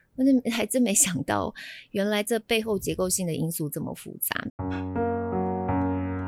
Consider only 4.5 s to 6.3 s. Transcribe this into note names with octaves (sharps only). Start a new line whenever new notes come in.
F#2
A#3
F#3
F#2